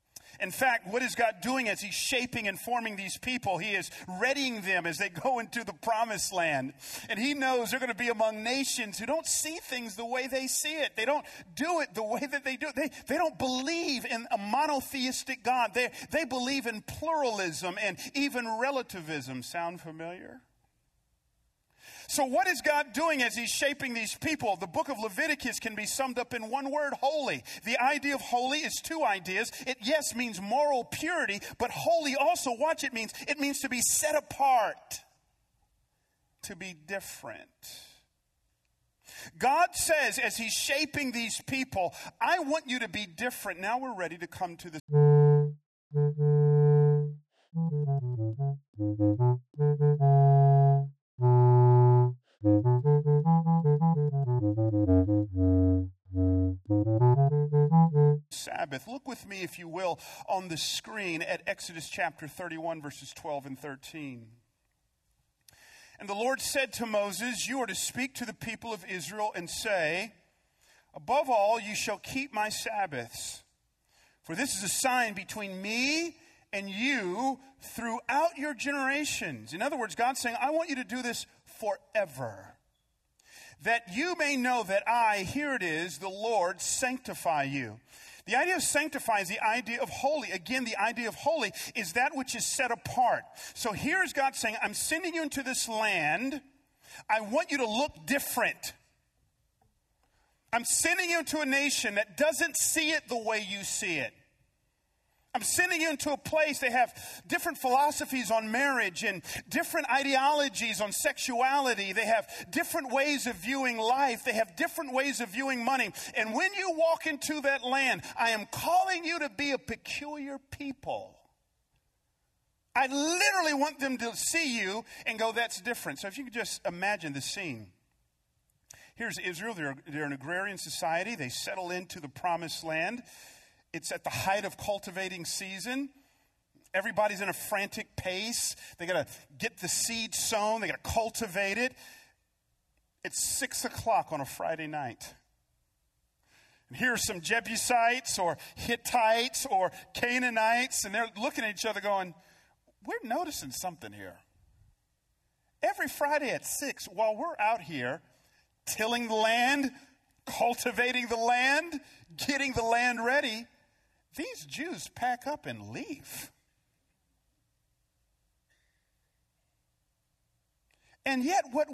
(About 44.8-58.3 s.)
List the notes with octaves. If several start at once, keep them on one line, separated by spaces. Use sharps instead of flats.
D3
D3
D3
E3
D3
C#3
B2
A2
C#3
G#2
G#2
B2
D3
D3
C#3
B2
G#2
B2
D3
D3
E3
E3
D3
E3
D3
C#3
B2
G#2
A2
G#2
F#2
G#2
F#2
F#2
G#2
A2
B2
C#3
D3
D3
E3
D3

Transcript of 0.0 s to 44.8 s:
In fact, what is God doing as He's shaping and forming these people? He is readying them as they go into the promised land. And He knows they're going to be among nations who don't see things the way they see it. They don't do it the way that they do it. They, they don't believe in a monotheistic God. They, they believe in pluralism and even relativism. Sound familiar? So, what is God doing as He's shaping these people? The book of Leviticus can be summed up in one word holy. The idea of holy is two ideas. It, yes, means moral purity, but holy also, watch it means, it means to be set apart, to be different. God says, as He's shaping these people, I want you to be different. Now we're ready to come to the